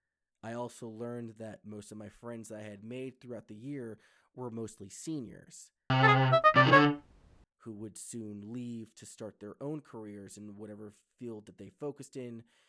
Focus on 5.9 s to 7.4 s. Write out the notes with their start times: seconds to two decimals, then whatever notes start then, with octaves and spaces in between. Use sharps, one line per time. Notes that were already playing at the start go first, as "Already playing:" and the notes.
Already playing: C3
6.03 A4
6.08 G#4
6.32 E5
6.44 D#5
6.56 C3 D5
6.66 D#3
6.72 D3 C#5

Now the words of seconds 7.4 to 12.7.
who would soon leave to start their own careers in whatever field that they focused in,